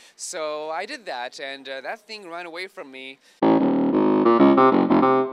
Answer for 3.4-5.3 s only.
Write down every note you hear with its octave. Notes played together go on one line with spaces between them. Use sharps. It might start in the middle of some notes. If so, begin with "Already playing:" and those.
A1
D#1
G#1
A#2
C#2
C3
F#1
F1
C3